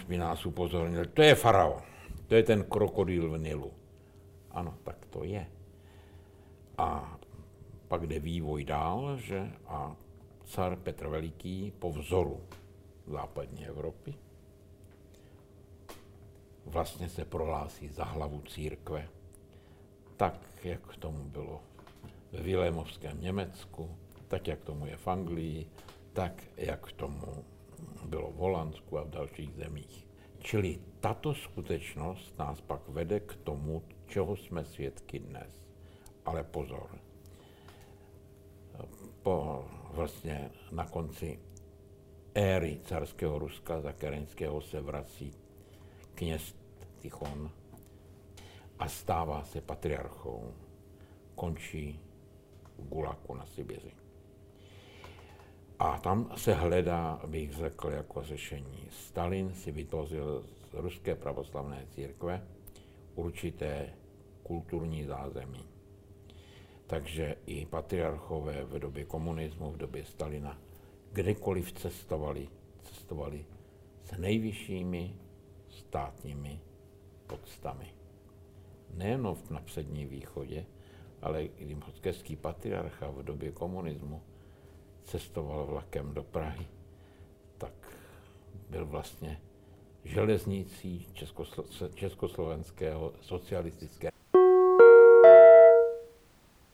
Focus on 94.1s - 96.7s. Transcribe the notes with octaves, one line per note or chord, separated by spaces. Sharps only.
F#4
A#4
E5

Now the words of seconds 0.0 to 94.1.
by nás upozornil, to je faraon, to je ten krokodýl v Nilu. Ano, tak to je. A pak jde vývoj dál, že a car Petr Veliký po vzoru západní Evropy vlastně se prohlásí za hlavu církve, tak, jak tomu bylo ve Vilémovském Německu, tak, jak tomu je v Anglii, tak, jak tomu bylo v Holandsku a v dalších zemích. Čili tato skutečnost nás pak vede k tomu, čeho jsme svědky dnes. Ale pozor, po, vlastně na konci éry carského Ruska za Kerenského se vrací kněz Tichon a stává se patriarchou. Končí v Gulaku na Sibiři. A tam se hledá, bych řekl, jako řešení. Stalin si vytvořil z ruské pravoslavné církve určité kulturní zázemí. Takže i patriarchové v době komunismu, v době Stalina, kdekoliv cestovali, cestovali s nejvyššími státními podstami. Nejen na přední východě, ale i moskevský patriarcha v době komunismu cestoval vlakem do Prahy, tak byl vlastně železnicí Českoslo- Československého socialistické